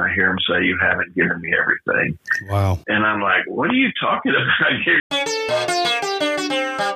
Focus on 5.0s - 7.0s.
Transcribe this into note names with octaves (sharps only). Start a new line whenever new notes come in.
C#4
A4
A#2
F4
A#3
G4
D4
F#4
C4
G3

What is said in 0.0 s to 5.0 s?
I hear him say, you haven't given me everything. Wow. And I'm like, what are you talking about here?